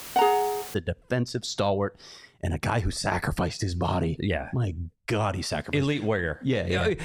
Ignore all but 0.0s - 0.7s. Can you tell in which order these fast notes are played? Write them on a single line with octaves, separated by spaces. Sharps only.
F#5 A#5 G#4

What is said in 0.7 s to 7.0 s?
a defensive stalwart and a guy who sacrificed his body. Yeah. My God, he sacrificed. Elite warrior. Yeah, yeah.